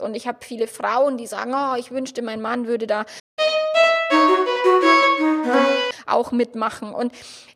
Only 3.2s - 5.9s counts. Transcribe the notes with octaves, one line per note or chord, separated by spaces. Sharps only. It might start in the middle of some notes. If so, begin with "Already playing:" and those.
D#5
E5
D#4 C#5
F#4
B4
F#4
E4 C#5
D#4
B3
C#4 B4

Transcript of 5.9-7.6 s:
auch mitmachen. Und